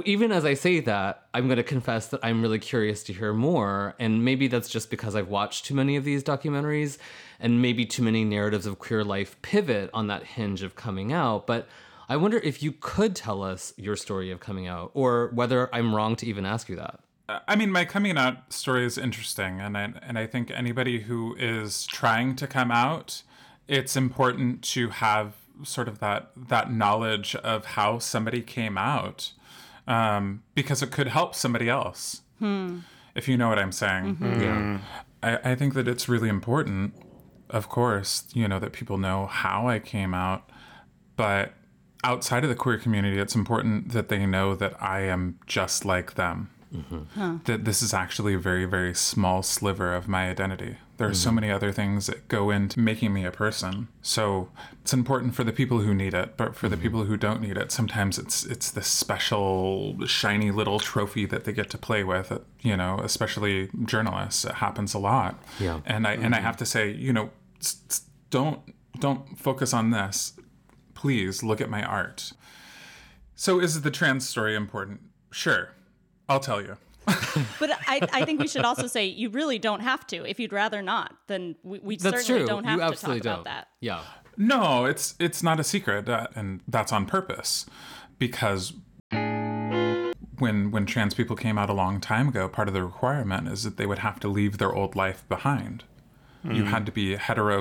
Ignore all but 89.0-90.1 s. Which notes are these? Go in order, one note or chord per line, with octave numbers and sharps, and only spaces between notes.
A2 D4 G#4
F4 B4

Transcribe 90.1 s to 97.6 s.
when when trans people came out a long time ago, part of the requirement is that they would have to leave their old life behind. You mm-hmm. had to be hetero